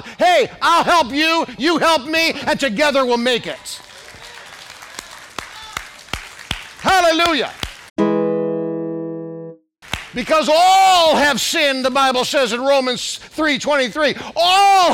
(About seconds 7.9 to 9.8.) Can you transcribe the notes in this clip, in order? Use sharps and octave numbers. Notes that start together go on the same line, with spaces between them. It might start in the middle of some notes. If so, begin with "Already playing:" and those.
E3 G#3 E4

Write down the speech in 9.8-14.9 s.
Because all have sinned, the Bible says in Romans 3:23. All